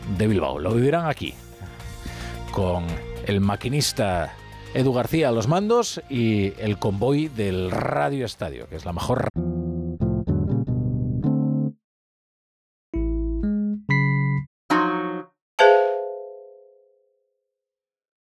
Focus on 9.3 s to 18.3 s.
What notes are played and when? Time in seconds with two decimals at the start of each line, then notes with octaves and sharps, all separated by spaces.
9.36 E2 F3
10.00 C2 A2 F3
10.27 E2 G#2 D3 F#3
10.47 A#2 C#3 G3
10.67 D1 G2 B2
11.24 D3 A3 C4
12.94 A1 E4
13.43 G#3
13.89 C#3 F#3 B5 B6 C7
14.70 F3 F#3 D#4 F#4
15.59 G#4 B4 C5 E5 F5 A5